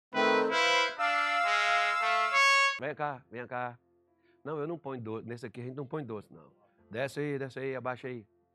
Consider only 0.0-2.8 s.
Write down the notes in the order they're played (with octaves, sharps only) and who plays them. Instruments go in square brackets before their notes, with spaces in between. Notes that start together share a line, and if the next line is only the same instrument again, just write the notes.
[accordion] D#3 A3 C4 [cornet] B4
[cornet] E4 [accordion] B4 C5 F5
[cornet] D4 [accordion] F5 E6
[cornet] G#3
A3
C#5